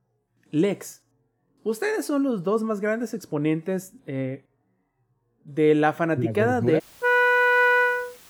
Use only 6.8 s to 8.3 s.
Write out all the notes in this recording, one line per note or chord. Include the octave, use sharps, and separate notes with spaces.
B4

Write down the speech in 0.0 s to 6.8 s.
Lex, ustedes son los dos más grandes exponentes eh, de la fanaticada de?